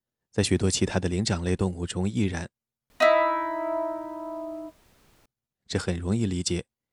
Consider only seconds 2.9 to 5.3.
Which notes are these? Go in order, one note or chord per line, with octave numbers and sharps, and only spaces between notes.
D#4 E4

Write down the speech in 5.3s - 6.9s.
这很容易理解，